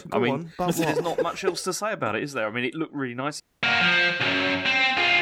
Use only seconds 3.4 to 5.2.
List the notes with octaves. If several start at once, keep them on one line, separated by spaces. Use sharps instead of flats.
A#3 F#4
F3
B1 F#2
C4
F4 G#4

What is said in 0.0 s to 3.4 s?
Good, I mean, on, there's not much else to say about it, is there? I mean, it looked really nice.